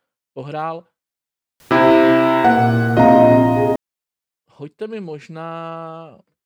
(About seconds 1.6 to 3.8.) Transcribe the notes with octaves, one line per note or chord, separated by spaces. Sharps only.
C3 E4
A#2 F#5
A#1 C3 F4 D#5 A#5
G#4